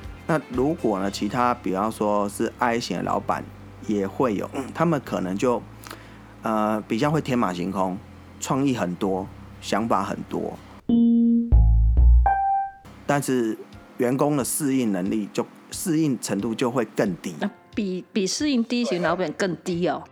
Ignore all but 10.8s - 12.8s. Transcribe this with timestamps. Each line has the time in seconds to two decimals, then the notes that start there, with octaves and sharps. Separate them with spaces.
10.89 A#3
11.52 A1
11.97 A#1
12.26 G5